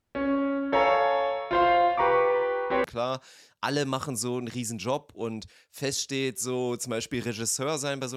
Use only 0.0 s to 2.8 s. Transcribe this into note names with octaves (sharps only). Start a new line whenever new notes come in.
C#4
A4 C#5 F5 G#5 A#5
F4 C5 F5
G4 B4 A#5 C#6 D6
C4 G4 B4 C#5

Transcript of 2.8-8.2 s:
klar, alle machen so einen riesen Job und feststeht so zum Beispiel Regisseur sein bei so